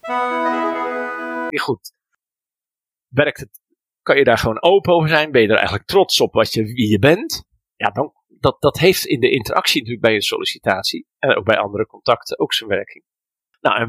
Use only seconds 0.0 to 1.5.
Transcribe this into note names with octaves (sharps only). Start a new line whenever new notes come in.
E5
B3 F#5
E4
D#5
G#4 E5
G#4
B3 G#4
B4
B3
E4